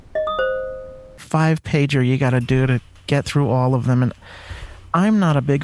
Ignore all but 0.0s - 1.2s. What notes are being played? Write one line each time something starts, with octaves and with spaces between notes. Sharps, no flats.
D#5
D#6
C5